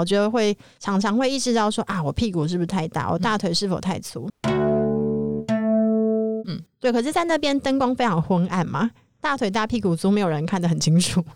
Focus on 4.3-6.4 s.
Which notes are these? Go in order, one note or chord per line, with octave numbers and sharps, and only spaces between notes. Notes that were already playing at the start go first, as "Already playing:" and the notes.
D2 F#4
A3